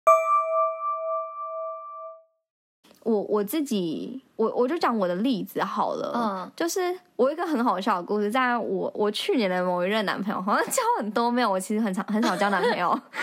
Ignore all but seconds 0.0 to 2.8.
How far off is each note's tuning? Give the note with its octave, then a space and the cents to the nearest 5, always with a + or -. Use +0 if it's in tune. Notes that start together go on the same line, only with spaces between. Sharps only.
E5 -30 D6 +0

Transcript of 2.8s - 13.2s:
我我自己，我我就讲我的例子好了。嗯，就是我有一个很好笑的故事，在我我去年的某一任男朋友，好像交很多没有，我其实很常很少交男朋友，